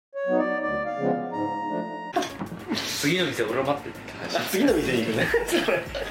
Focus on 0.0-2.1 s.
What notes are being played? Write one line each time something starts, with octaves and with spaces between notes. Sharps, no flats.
C#5
F#3 B3 D#4
D5
D2 D5
F5
C#3 F3 G#3 B3
G#2 A#5
F3 A3 D4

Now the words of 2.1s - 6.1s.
次の店俺は待ってるあ次の店に行くね。